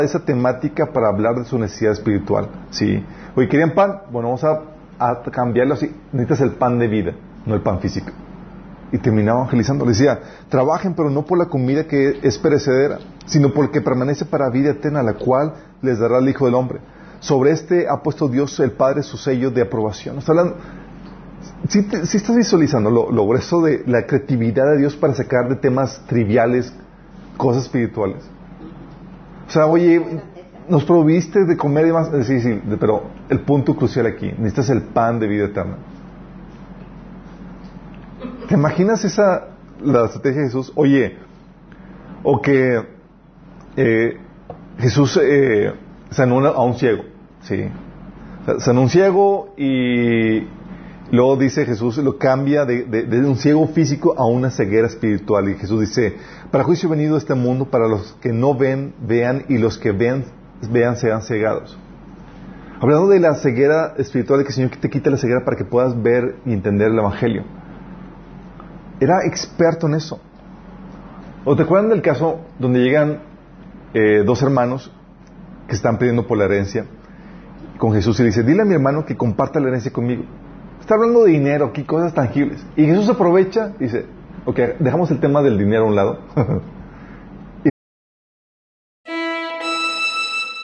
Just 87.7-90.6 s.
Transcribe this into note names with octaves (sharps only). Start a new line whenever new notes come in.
E4
E6